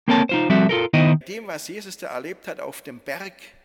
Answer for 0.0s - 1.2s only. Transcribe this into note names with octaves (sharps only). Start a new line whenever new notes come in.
A#3 C4 A4 A#4 C#5 A5
D#4 F4 C5
F3 G3 C4 F#4 A4 E5
F4 A4 A#4
D#3 B3 D#4 E4 C5 D#5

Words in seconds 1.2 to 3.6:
dem, was Jesus da erlebt hat auf dem Berg,